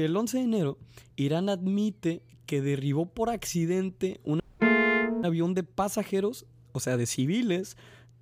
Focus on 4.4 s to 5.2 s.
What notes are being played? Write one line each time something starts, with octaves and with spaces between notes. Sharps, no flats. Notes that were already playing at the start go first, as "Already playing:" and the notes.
A3 A#3 F4 G#4